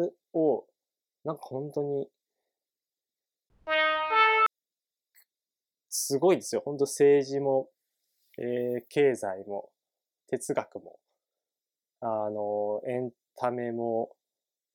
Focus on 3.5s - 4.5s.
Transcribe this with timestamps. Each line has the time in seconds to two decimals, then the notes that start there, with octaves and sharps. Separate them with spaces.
3.67 D#4
4.11 A4